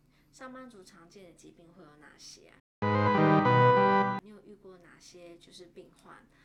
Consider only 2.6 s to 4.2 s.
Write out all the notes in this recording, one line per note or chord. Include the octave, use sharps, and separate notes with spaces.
G#2 B4
C5
B4
D#3 G3
B2 B4
G3